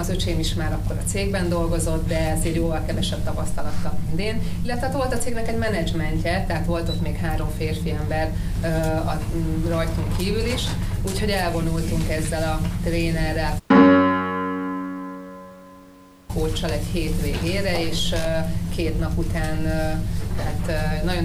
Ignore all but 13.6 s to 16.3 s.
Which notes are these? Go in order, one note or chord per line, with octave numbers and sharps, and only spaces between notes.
F#2 F#3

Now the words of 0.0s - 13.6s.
Az öcsém is már akkor a cégben dolgozott, de ezért jóval kevesebb tapasztalattal, mint én. Illetve hát volt a cégnek egy menedzsmentje, tehát volt ott még három férfi ember a, rajtunk kívül is, úgyhogy elvonultunk ezzel a trénerrel,